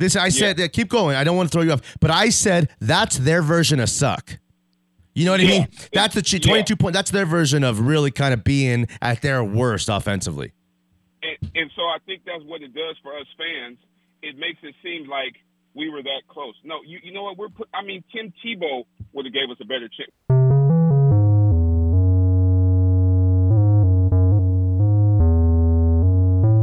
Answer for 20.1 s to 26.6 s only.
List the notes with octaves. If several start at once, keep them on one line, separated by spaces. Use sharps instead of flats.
C3
C#3
E3
C#3
G#2
E2
F#2
A2
G#2
F#2
F#2
G#2
F#2
G#2
E2
F#2
A2